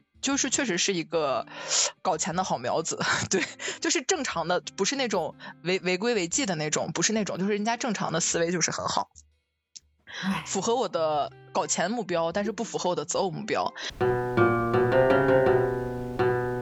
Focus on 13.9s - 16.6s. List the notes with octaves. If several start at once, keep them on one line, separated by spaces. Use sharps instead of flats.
B2
A#2
B2
C3
C#3
C3
B2
B2